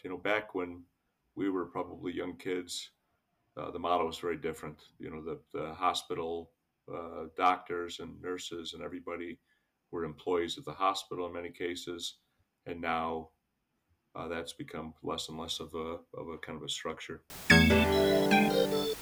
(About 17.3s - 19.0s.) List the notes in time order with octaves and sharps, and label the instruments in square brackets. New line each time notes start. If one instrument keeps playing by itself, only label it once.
[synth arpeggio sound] E2 G#6 C#7 [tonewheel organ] A3
[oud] D3 E3 G3
[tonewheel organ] E5
[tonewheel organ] G#3 [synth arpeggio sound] G5
[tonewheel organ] A#4 C5
A4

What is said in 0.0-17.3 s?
You know, back when we were probably young kids, uh, the model was very different. You know, the, the hospital uh, doctors and nurses and everybody were employees of the hospital in many cases, and now uh, that's become less and less of a of a kind of a structure.